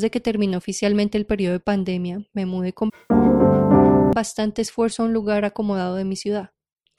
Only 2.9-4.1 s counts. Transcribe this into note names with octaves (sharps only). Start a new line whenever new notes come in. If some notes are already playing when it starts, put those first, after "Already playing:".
D2 D3 G3 A#3
C4
G2 D3 A3 C4
D2 C3 G3 D4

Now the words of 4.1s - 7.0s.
bastante esfuerzo a un lugar acomodado de mi ciudad.